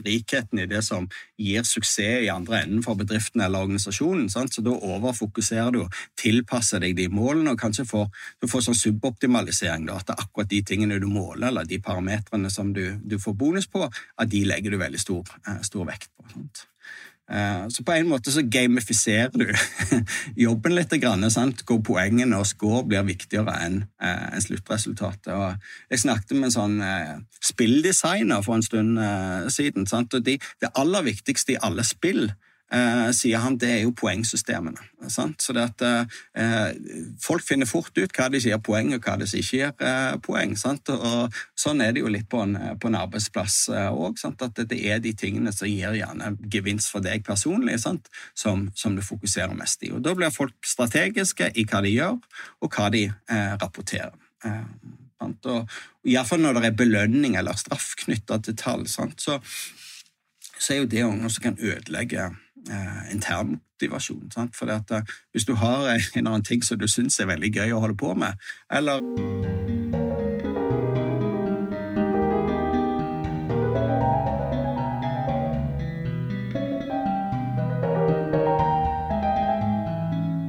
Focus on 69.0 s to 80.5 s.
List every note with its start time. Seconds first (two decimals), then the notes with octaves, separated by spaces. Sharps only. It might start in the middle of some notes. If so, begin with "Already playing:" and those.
Already playing: B3 G4 A#4
69.17 G2
69.42 E2
69.68 A#3
69.93 D#2 A#4 C#5
70.10 A#4 C#5
70.19 G#3
70.44 C#4 G#4 B4
70.56 G4 A#4
70.70 B2 E4 G#4
70.82 D#4 G4
70.95 B2 D#4
71.07 E4 G#4
71.21 G#3 E4 G#4
71.32 D#4 G4
71.46 G3
71.71 G2 D#4
71.96 G#3 D#4 G4
72.13 G4 A#4
72.22 D#2
72.31 E4 G#4
72.47 B3 D#4 G4
72.73 B3
72.99 D#3
73.24 D#2
73.49 A#2 G4 A#4
73.62 G#4 B4
73.75 C#4 C#5 E5
73.88 D#5 G5
74.01 C#2 G5 A#5
74.13 E5 G#5
74.26 C#2 C#5 E5
74.39 B4 D#5
74.51 B3 C#5 E5
74.64 E5 G#5
74.76 B2 G5 A#5
74.90 E5 G#5
75.02 C#3 E5 G#5
75.15 D#5 G5
75.27 D#2 C#5 E5
75.40 B4 D#5
75.53 C#2
75.79 E3
76.05 B2
76.30 G3
76.55 C#4 C#5 E5
76.72 C#5 E5
76.80 C#4
76.90 D#5 G5
77.06 G3
77.32 B2
77.57 E3 B4 D#5
77.70 B4 D#5
77.82 E3 A#4 C#5
77.95 G4 A#4
78.08 D#3 D#4
78.21 D#4
78.33 D#3 A#4 C#5
78.46 G5 A#5
78.59 D#2 G5 A#5
78.85 D#2
79.10 G#3 E5 G#5
79.23 D#5 G5
79.36 G#3
79.43 G5
79.47 E5 G#5
79.61 G#2
79.86 E3
80.12 C#4